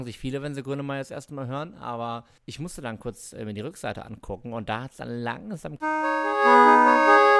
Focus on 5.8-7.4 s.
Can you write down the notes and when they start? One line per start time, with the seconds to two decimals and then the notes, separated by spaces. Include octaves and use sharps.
5.82 D#4
6.03 C#5
6.24 G#4
6.45 B3
6.66 D#4
6.86 C#5
7.07 G#4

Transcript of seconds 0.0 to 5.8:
sich viele, wenn sie Grönemeyer das erste Mal hören, aber ich musste dann kurz äh, mir die Rückseite angucken und da hat es dann langsam